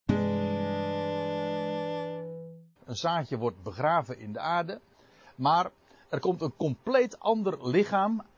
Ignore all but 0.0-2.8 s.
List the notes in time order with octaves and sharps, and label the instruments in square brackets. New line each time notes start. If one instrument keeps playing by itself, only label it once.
[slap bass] G2 C3 G3 [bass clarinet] E3 [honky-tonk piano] G#3 [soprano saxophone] D4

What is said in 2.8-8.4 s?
Een zaadje wordt begraven in de aarde. Maar er komt een compleet ander lichaam